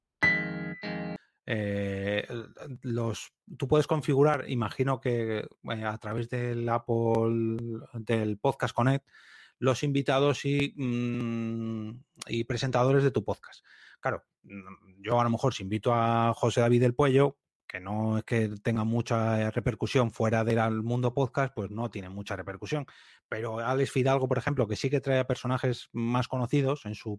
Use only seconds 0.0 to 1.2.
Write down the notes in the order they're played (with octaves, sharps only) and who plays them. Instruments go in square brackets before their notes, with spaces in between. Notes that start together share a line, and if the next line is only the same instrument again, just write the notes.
[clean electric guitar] F2 D#3 G#3 [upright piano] B6
[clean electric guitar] F2 D#3 G#3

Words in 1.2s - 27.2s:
eh, los, tú puedes configurar, imagino que eh, a través del Apple, del Podcast Connect, los invitados y, mm, y presentadores de tu podcast. Claro, mm, yo a lo mejor si invito a José David del Puello, que no es que tenga mucha repercusión fuera del mundo podcast, pues no tiene mucha repercusión. Pero Alex Fidalgo, por ejemplo, que sí que trae a personajes más conocidos en su